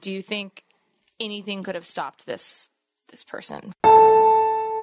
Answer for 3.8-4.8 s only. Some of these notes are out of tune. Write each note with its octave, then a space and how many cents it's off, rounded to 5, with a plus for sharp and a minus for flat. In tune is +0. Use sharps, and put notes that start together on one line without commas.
A4 +0 A5 +0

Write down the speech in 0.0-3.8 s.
Do you think anything could have stopped this this person?